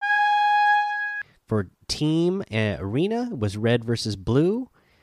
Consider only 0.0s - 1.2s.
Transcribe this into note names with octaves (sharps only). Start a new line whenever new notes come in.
G#5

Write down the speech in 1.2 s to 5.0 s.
for team arena was red versus blue.